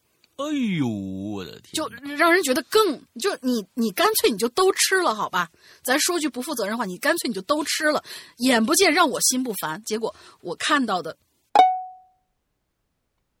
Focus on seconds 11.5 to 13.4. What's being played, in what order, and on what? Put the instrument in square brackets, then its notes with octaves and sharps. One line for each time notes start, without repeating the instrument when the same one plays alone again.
[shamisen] F#5 G#5